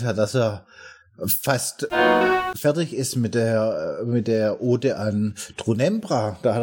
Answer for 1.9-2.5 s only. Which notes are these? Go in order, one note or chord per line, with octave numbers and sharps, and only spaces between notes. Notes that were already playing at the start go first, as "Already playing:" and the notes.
A#2 F#3 B3 D#4 F4
F#4